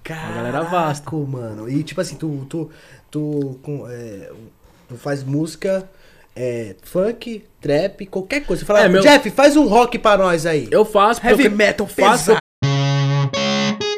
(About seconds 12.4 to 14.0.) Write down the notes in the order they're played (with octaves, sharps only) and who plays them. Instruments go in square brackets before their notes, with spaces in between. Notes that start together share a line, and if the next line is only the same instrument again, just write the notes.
[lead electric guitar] C#3
G#3 C#5
G#4